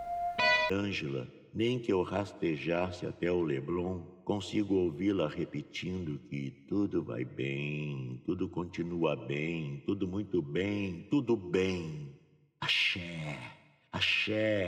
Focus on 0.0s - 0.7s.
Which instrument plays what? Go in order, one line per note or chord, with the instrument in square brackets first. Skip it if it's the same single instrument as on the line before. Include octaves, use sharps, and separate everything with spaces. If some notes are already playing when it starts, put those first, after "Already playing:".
Already playing: [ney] F5
[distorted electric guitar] B4 [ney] D#5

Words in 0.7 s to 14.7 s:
Ângela, nem que eu rastejasse até o Leblon, consigo ouvi-la repetindo que tudo vai bem, tudo continua bem, tudo muito bem, tudo bem. Axé. Axé,